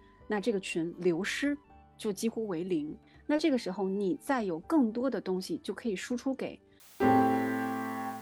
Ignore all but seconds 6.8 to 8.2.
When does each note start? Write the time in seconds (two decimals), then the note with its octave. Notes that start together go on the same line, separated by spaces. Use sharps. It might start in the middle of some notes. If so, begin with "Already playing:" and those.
7.00 A2 C4 G4